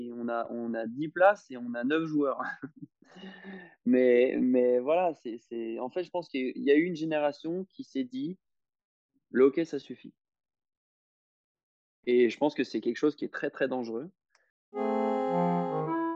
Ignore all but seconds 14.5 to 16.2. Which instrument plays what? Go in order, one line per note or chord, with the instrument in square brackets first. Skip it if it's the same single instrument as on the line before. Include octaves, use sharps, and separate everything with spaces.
[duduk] A3 [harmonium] C4 G#4
[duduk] F3
D#3
E4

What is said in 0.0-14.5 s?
On a, on a 10 places et on a 9 joueurs. mais, mais voilà, c'est, en fait, je pense qu'il y a eu une génération qui s'est dit le hockey, ça suffit. Et je pense que c'est quelque chose qui est très, très dangereux.